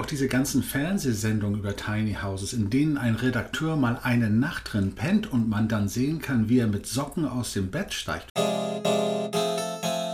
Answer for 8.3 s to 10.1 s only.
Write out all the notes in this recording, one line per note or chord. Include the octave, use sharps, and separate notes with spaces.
C3 F3 G#3 D4 G#4
C3 F3 G#3 D4
F3 A3 C4 G#4
A4
F3 A3 C4 G#5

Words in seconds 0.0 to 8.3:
auch diese ganzen Fernsehsendungen über Tiny Houses, in denen ein Redakteur mal eine Nacht drin pennt und man dann sehen kann, wie er mit Socken aus dem Bett steigt,